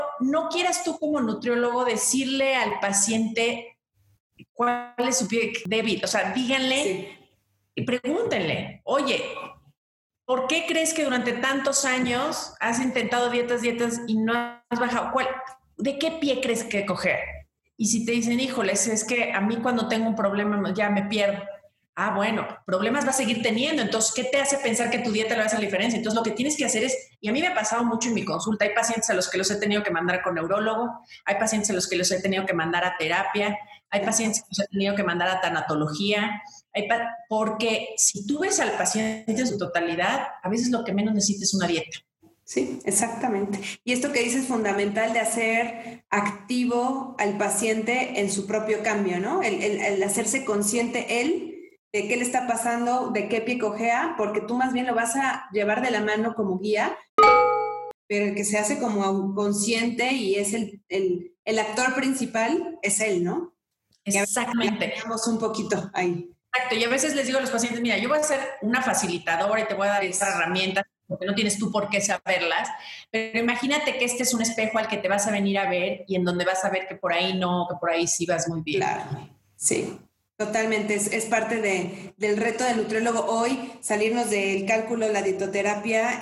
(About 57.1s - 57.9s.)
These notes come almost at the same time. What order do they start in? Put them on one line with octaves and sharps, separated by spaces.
A4 G#5 B4